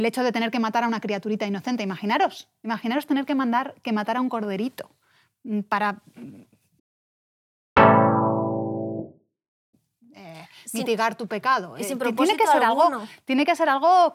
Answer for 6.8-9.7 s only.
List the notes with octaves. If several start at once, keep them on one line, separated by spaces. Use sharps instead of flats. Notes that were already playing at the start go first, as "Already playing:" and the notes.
A2 C3 E3 G3 C#4 A4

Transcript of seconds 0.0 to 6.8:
hecho de tener que matar a una criaturita inocente. Imaginaros, imaginaros tener que, mandar, que matar a un corderito para mm,